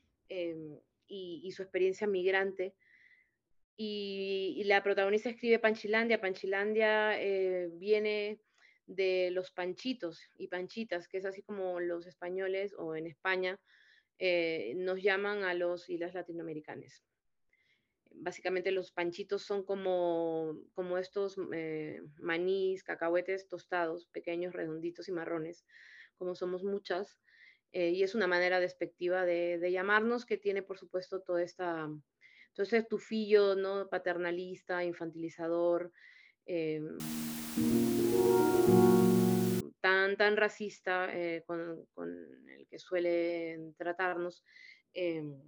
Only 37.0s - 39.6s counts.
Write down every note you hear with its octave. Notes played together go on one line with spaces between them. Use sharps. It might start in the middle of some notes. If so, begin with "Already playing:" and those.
Already playing: D#3 A#3
B2 A#3 B3 D#4
C#4 F4
F4 G#4
F#4 A#4
F#4 A#4
D#4 F#4
F4 G#4
A#2 F#3 A#3 F#4 A#4